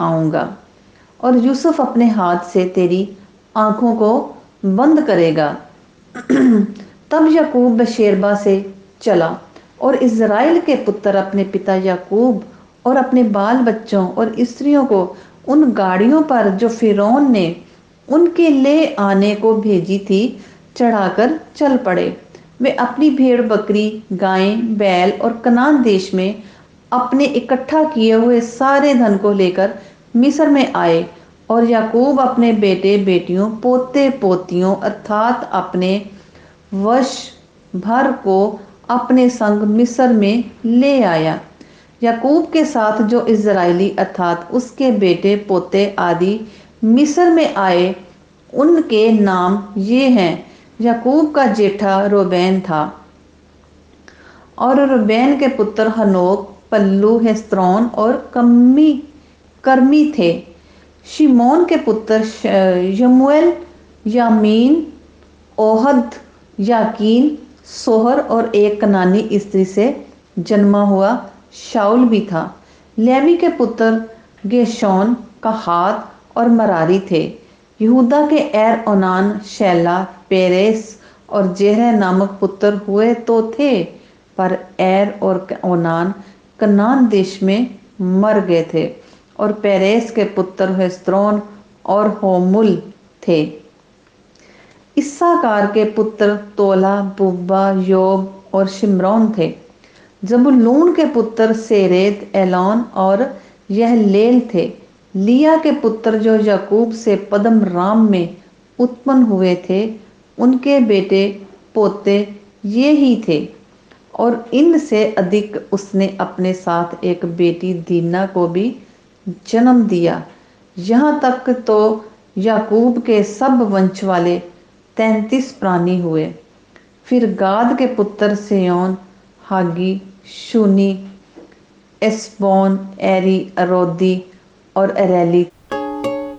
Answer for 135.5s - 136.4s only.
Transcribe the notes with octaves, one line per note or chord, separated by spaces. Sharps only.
D4 G#4 C#5
C#5